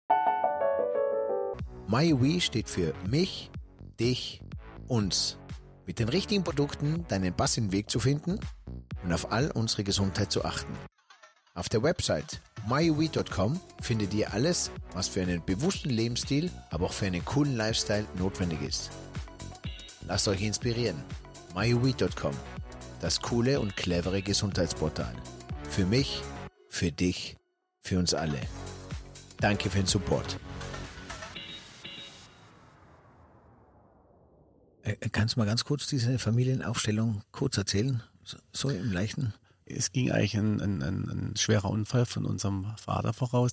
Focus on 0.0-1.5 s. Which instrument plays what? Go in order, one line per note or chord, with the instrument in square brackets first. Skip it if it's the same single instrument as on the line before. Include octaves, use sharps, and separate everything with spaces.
[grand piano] F#5 A5
F#5 A5
D5 F#5
C#5 E5
B4 D5
A4 C#5
A4 C#5
G4 B4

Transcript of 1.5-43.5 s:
MyUWe steht für mich, dich, uns. Mit den richtigen Produkten deinen passenden Weg zu finden und auf all unsere Gesundheit zu achten. Auf der Website mywe.com findet ihr alles, was für einen bewussten Lebensstil, aber auch für einen coolen Lifestyle notwendig ist. Lasst euch inspirieren. mywe.com, das coole und clevere Gesundheitsportal. Für mich, für dich, für uns alle. Danke für den Support. Kannst du mal ganz kurz diese Familienaufstellung kurz erzählen? So im leichten es ging eigentlich ein, ein, ein, schwerer Unfall von unserem Vater voraus.